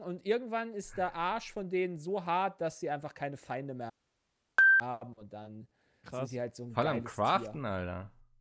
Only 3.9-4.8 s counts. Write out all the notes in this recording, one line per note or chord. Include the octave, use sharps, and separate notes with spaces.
G6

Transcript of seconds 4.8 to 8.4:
haben. Und dann sind Krass. sie halt so ein Voll am Craften, Tier. Alter.